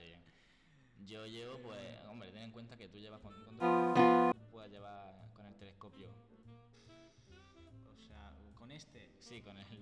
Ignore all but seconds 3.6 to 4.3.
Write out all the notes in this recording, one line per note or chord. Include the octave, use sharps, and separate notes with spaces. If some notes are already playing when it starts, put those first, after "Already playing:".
Already playing: F3 B3 F4
F3 B3 F4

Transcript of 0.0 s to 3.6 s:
bien. Yo llevo, pues, hombre, ten en cuenta que tú llevas, ¿cuánto